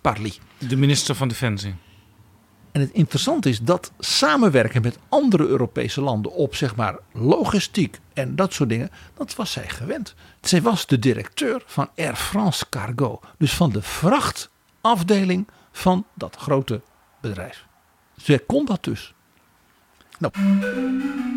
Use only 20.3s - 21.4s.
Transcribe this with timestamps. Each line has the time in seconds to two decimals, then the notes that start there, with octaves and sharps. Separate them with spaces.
20.35 G3
20.61 B4
20.74 C4
20.99 C#4
21.17 B3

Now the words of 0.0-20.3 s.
Parly. De minister van Defensie. En het interessante is dat samenwerken met andere Europese landen op zeg maar logistiek en dat soort dingen, dat was zij gewend. Zij was de directeur van Air France Cargo, dus van de vrachtafdeling van dat grote bedrijf. Zij kon dat dus. Nou,